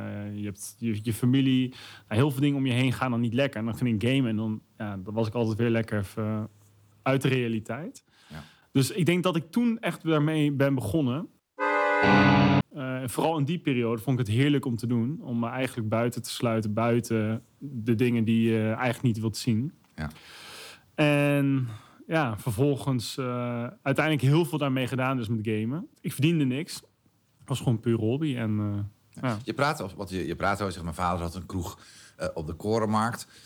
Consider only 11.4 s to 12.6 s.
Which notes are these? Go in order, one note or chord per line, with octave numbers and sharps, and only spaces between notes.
D4 G#4 B4 C5
C2 G2 C#3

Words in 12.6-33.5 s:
Eh, vooral in die periode vond ik het heerlijk om te doen. Om me eigenlijk buiten te sluiten, buiten de dingen die je eigenlijk niet wilt zien. Ja. En ja, vervolgens eh, uiteindelijk heel veel daarmee gedaan, dus met gamen. Ik verdiende niks. Was gewoon puur hobby. En, eh, ja. Je praat, over- wat je, je praat over, zeg, mijn vader had een kroeg eh, op de Korenmarkt.